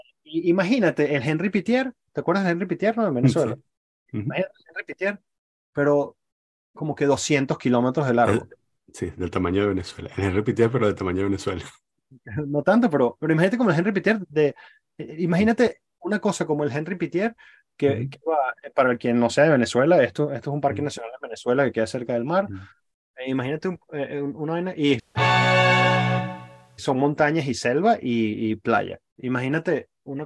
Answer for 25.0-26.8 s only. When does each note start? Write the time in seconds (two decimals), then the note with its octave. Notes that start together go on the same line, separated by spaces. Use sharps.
25.17 B1 C#5 F#5 A5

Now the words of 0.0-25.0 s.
Y, imagínate, el Henry Pitier, ¿te acuerdas de Henry Pitier, no, en Venezuela? Sí. Imagínate el Henry Pitier, pero como que 200 kilómetros de largo. Sí, del tamaño de Venezuela. Es repetida, pero del tamaño de Venezuela. no tanto, pero, pero imagínate como el Henry Pitier de, eh, imagínate una cosa como el Henry Pitier que, que va, eh, para el quien no sea de Venezuela, esto, esto es un parque nacional de Venezuela que queda cerca del mar. Eh, imagínate un- eh, un- una vaina, y